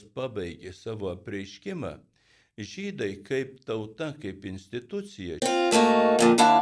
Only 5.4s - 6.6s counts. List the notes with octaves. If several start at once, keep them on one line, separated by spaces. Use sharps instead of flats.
C4 F4
G#2 A3 A#3 D#4 F#4
F2 A#2 D3
D#2 D4 E4 F5 F#5